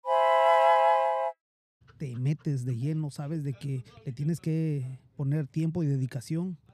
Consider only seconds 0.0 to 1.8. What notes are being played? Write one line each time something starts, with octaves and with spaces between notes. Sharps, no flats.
C5 E5 G#5 B5